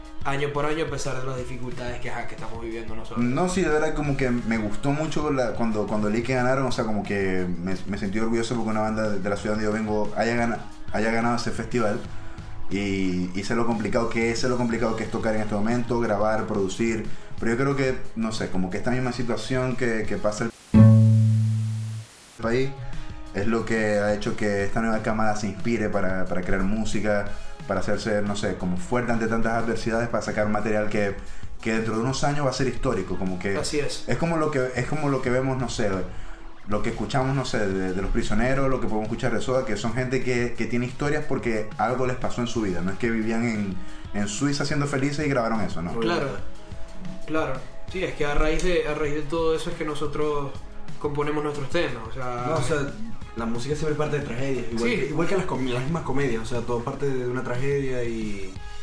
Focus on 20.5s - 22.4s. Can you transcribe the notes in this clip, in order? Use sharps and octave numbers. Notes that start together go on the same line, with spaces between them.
A2 A3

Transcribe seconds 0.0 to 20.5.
año por año a pesar de las dificultades que, ajá, que estamos viviendo nosotros. No, sí, de verdad como que me gustó mucho la- cuando, cuando leí que ganaron, o sea, como que me, me sentí orgulloso porque una banda de, de la ciudad donde yo vengo haya, gana- haya ganado ese festival y, y sé lo complicado que es, sé lo complicado que es tocar en este momento, grabar, producir, pero yo creo que, no sé, como que esta misma situación que, que pasa el